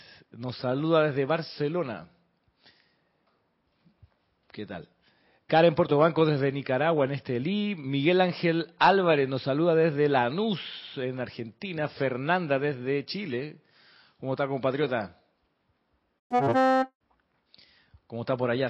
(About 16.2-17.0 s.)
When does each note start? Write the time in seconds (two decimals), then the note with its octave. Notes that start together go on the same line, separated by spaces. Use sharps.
16.32 B3
16.39 C#3
16.47 A#2
16.54 C4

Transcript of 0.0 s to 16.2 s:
nos saluda desde Barcelona. ¿Qué tal? Karen Portobanco desde Nicaragua en Estelí. Miguel Ángel Álvarez nos saluda desde Lanús en Argentina. Fernanda desde Chile. ¿Cómo está, compatriota?